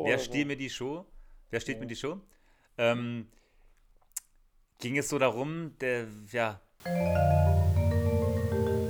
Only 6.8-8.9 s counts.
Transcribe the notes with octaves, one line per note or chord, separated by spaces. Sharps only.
F3 C5
D5
F2
D#5
D3 F5
F2 D#5
G2
G2
A#3 D5
A#2 A#4
A3 D5
A2 C5
A#2 A#4
A3 G4
D#3 G4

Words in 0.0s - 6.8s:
wer stiehlt so. mir die Show? Wer stiehlt mir die Show? Ähm, ging es so darum, der, ja,